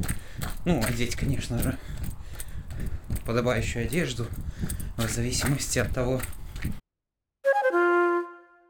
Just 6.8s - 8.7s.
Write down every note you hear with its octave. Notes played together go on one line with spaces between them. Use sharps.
C#5
G#5
C5
F4